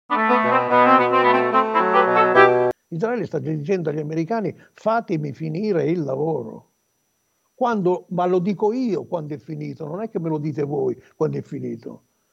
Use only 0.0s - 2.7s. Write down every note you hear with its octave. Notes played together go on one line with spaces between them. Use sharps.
B3 D4
A3
B3
B2
C4
B2 B3
C4
B2 B3
C4
A3 B3
C4
A3 C4
C4 E4
F#3
G4 B4
B2
F#4 A4
B2 E4 G4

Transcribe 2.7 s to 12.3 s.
Israele sta dicendo agli americani fatemi finire il lavoro. Quando, ma lo dico io quando è finito, non è che me lo dite voi quando è finito.